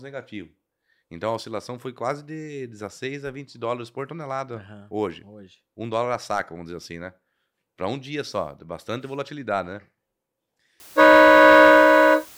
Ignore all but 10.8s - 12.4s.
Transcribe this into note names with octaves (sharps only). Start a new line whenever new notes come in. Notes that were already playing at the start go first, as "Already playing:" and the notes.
D#4 B4 C#5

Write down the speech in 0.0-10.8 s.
negativos. Então a oscilação foi quase de 16 a 20 dólares por tonelada Aham. hoje Hoje. um dólar a saca, vamos dizer assim, né? Para um dia só, bastante volatilidade, né?